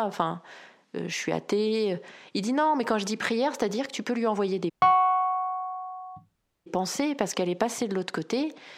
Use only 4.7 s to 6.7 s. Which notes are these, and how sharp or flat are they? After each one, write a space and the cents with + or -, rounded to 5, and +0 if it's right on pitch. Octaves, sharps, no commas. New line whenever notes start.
F#5 +0 C#6 +0